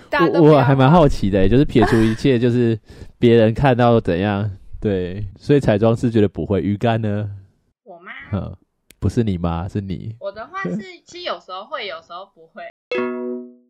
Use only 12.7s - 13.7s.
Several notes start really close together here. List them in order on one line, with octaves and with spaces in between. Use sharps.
B4 F#4 B3